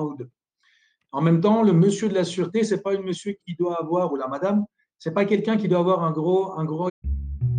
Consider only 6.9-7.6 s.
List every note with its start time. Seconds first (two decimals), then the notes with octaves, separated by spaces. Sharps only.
7.04 C#2
7.41 B2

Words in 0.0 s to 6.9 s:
ou deux. En même temps, le monsieur de la sûreté, c'est pas un monsieur qui doit avoir, ou la madame, c'est pas quelqu'un qui doit avoir un gros, un gros